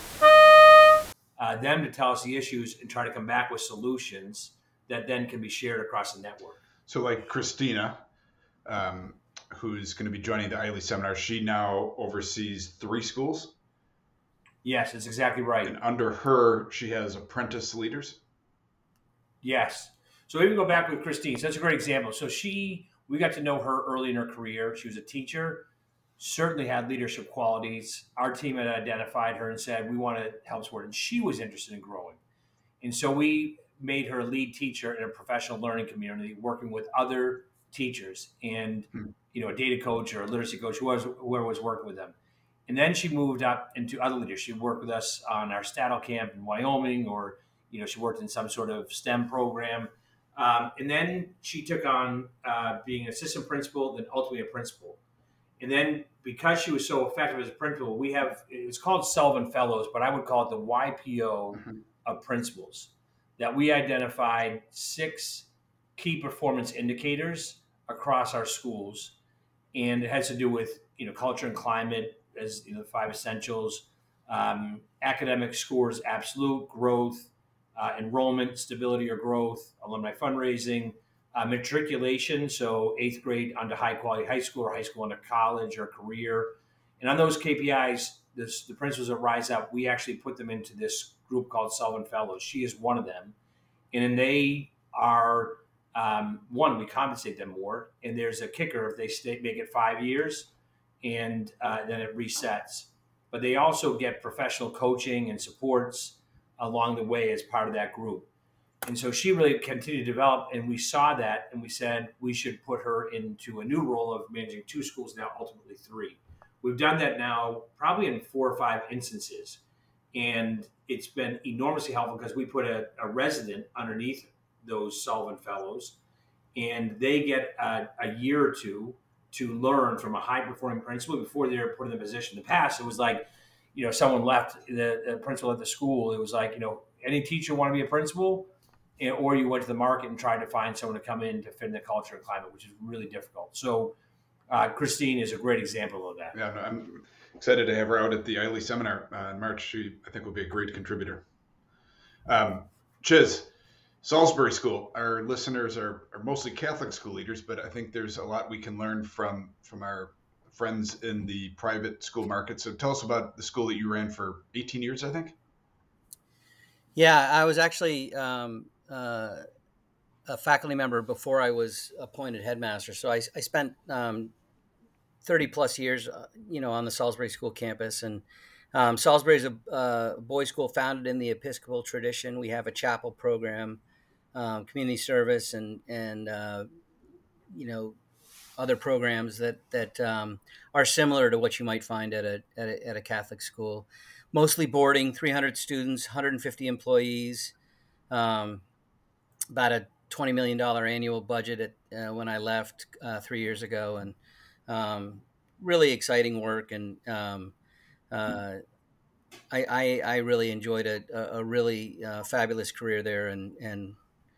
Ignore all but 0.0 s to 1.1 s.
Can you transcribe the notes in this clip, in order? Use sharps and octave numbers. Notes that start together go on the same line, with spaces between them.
D#5